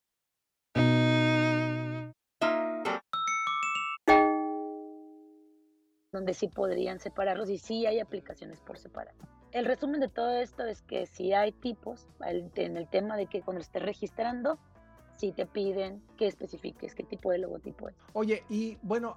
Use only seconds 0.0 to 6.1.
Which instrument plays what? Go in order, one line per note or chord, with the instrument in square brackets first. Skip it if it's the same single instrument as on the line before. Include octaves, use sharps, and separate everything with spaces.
[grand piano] B2 [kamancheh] D#4
[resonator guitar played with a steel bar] A#3 D#4 F4 E5
F#3 G3 A#3 C4 G#4 A4
[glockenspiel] E6
C#7
D6
E7
F7
[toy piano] D#4 G#4 D#5 G5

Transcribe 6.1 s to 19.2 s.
donde sí podrían separarlos y sí hay aplicaciones por separar. El resumen de todo esto es que si hay tipos, en el tema de que cuando estés registrando, si te piden que especifiques qué tipo de logotipo es. Oye, y bueno,